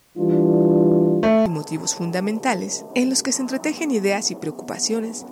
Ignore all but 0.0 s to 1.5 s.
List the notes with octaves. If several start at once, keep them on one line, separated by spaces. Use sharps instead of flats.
E3 G3 D4 F4
A3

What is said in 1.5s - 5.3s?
y motivos fundamentales en los que se entretejen ideas y preocupaciones